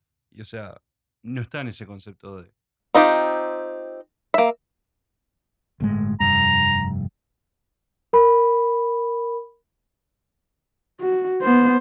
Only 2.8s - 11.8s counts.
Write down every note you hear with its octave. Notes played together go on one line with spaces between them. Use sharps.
C4 D#4 F4 G4
A#3 E5
G1 A2 G#3
F1 G2 A#5
A#4 B5
F#4
B3 C5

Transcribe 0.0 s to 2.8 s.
Y o sea, no está en ese concepto de.